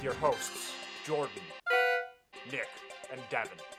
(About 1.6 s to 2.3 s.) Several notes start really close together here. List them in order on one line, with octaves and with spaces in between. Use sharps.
F5 B4 F#5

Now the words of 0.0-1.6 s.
your hosts, Jordan,